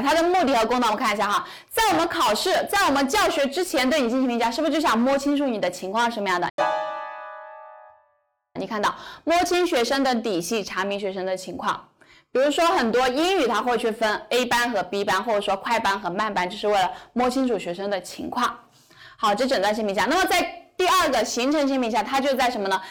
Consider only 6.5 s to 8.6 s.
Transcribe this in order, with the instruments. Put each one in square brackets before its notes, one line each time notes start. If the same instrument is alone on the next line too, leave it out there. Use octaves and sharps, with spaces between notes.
[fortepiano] D5 D#5 F#5 G#5 A5 B5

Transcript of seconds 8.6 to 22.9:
你看到摸清学生的底细，查明学生的情况。比如说很多英语它会去分 A 班和 B 班，或者说快班和慢班，就是为了摸清楚学生的情况。好，这诊断性评价。那么在第二个形成性评价，它就在什么呢？